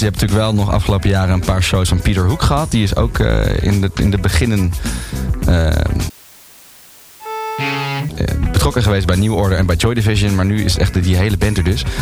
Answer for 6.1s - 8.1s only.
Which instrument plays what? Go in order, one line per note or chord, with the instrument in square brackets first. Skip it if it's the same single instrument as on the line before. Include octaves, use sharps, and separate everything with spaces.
[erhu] A4
[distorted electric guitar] C#3